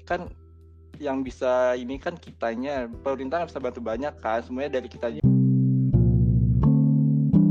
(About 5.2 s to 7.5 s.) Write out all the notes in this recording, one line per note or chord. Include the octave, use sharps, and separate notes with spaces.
C3 G3 C4
C2 A#2 F3
D2 D3 A3 C4
E3 G3 D4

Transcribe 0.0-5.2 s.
kan yang bisa ini kan kitanya pemerintah nggak bisa bantu banyak kan semuanya dari kita Iya,